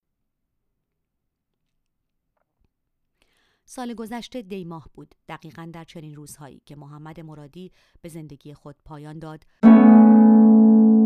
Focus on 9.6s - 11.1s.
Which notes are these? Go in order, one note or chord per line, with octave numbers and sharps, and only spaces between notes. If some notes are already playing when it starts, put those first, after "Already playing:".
A3 B3 C#4 G#4